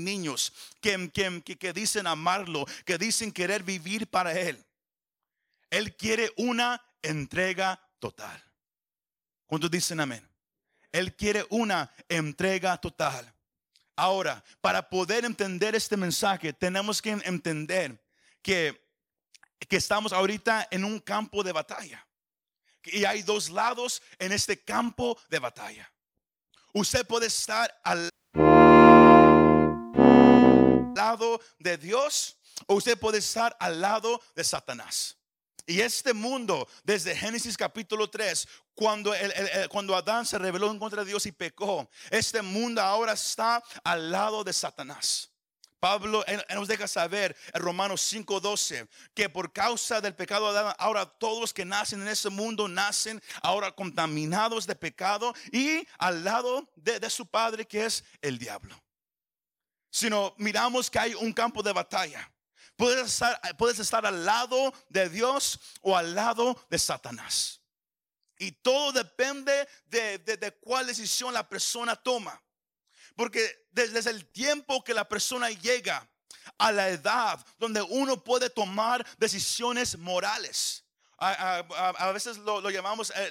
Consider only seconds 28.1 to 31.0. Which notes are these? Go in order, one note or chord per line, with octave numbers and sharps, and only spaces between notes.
D#2 A#3 F4
C#2 B3
C2